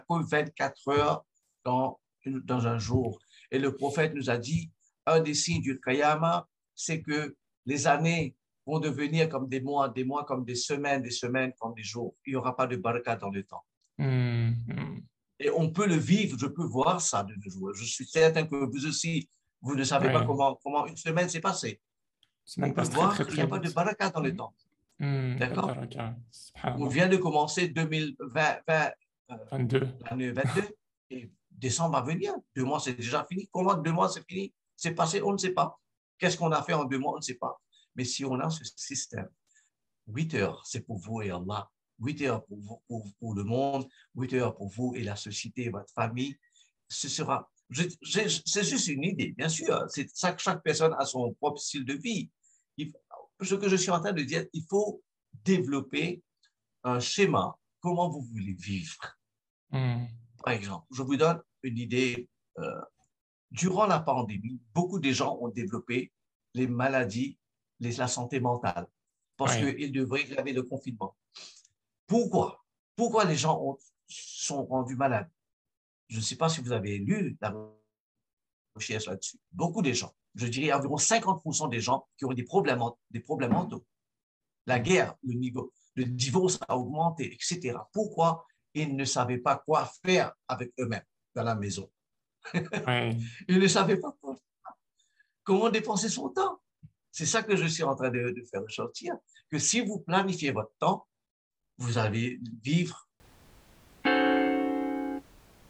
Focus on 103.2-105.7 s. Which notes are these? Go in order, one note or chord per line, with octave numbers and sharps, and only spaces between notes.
C#4 D#4 F#4 A4 C5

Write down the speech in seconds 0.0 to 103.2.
que 24 heures dans, dans un jour. Et le prophète nous a dit, un des signes du Kayama, c'est que les années vont devenir comme des mois, des mois comme des semaines, des semaines comme des jours. Il n'y aura pas de baraka dans le temps. Hmm. Et on peut le vivre, je peux voir ça de nos jours. Je suis certain que vous aussi, vous ne savez pas comment, comment une semaine s'est passée. On peut voir qu'il n'y a pas de baraka dans le temps. Hmm, D'accord On vient de commencer 2020, 22. L'année 22. Et décembre va venir. Deux mois, c'est déjà fini. Comment deux mois, c'est fini C'est passé, on ne sait pas. Qu'est-ce qu'on a fait en deux mois, on ne sait pas. Mais si on a ce système, 8 heures, c'est pour vous et Allah. 8 heures pour, vous, pour, pour, le monde, 8 heures pour vous et la société, votre famille. Ce sera, c'est juste une idée, bien sûr. Chaque, chaque personne a son propre style de vie. ce que je suis en train de dire, il faut développer un schéma. Comment vous voulez vivre? Hmm. Par exemple, je vous donne une idée. Euh, durant la pandémie, beaucoup de gens ont développé les maladies, les, la santé mentale, parce qu'ils devraient graver le confinement. Pourquoi? Pourquoi les gens ont, sont rendus malades? Je ne sais pas si vous avez lu la recherche là-dessus. Beaucoup de gens, je dirais environ 50% des gens qui ont des problèmes, des problèmes mentaux. La guerre, le niveau, le divorce a augmenté, etc. Pourquoi ils ne savaient pas quoi faire avec eux-mêmes dans la maison? Ils ne savaient pas quoi, comment dépenser son temps? C'est ça que je suis en train de, de faire ressortir, que si vous planifiez votre temps, vous allez vivre